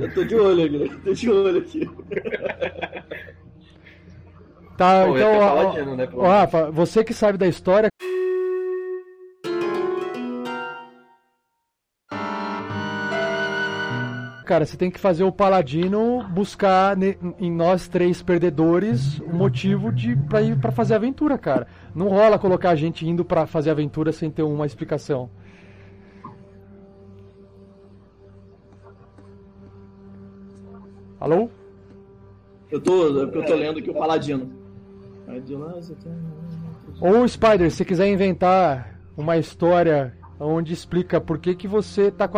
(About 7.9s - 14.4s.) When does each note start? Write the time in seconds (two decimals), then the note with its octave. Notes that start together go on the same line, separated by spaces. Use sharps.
8.01 F#4
9.44 A3 E4 F4 C6
9.61 G3 G#3 G#4 D#5
9.74 F#4
9.97 D#5 E5
10.14 B3
10.45 F5 G5 A#5
12.11 G#2 G3 A3 D4 F6
12.70 G#2 D#3 G3 F#6
13.11 G4 E5 F5
13.90 B2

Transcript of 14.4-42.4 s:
cara, você tem que fazer o paladino buscar ne- em nós três perdedores o motivo de pra ir para fazer aventura, cara. Não rola colocar a gente indo pra fazer aventura sem ter uma explicação. Alô? Eu tô, é porque eu tô lendo aqui o Paladino. Ou Spider, se quiser inventar uma história onde explica por que, que você tá com